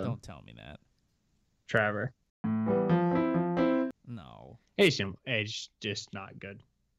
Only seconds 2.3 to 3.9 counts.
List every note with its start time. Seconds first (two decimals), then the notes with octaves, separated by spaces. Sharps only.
2.44 A2
2.66 E3 G3 B3
2.89 F3
3.11 C4 E4
3.34 F3
3.57 C4 E4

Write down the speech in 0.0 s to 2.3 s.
Him. Don't tell me that. Trevor.